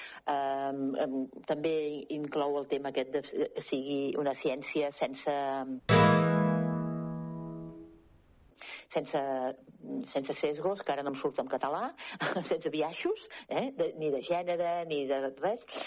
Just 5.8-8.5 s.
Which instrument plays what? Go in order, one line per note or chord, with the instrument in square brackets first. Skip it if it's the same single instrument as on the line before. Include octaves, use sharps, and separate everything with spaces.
[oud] E3 G#3 A#3